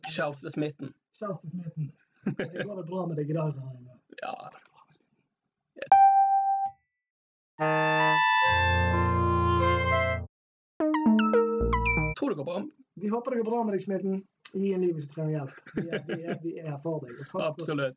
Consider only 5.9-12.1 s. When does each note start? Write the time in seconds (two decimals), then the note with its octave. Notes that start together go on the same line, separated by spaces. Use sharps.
5.92 G5
7.61 D#3 A5
7.99 B5
8.43 F2 A#2 C5
8.93 F4
9.60 C5 C6
9.92 E5
10.80 D#4
10.94 A#5
11.06 A3
11.19 E6
11.33 A#4
11.60 A#1
11.73 B5
11.86 D7
11.97 D#3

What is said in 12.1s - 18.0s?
tror det går bra. Vi håper det går bra med deg, Smitten. Gi en liv du trenger hjelp. Vi er, vi er, er for deg. Og takk for,